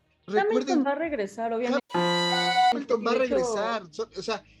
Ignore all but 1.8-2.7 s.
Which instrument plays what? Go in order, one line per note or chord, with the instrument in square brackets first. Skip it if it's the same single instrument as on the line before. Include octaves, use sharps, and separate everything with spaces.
[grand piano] F3 [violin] B5
[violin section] F#5